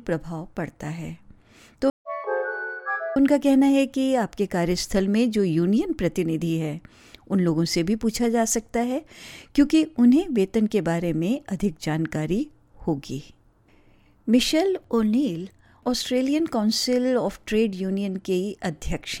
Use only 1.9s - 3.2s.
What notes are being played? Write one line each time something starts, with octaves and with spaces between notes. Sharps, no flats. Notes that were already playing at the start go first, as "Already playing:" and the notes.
D5 E5 C#6
F#4 G#4 A4 C5
F#6
G5 D6 E6 G#6
E5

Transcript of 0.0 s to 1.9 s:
प्रभाव पड़ता है। तो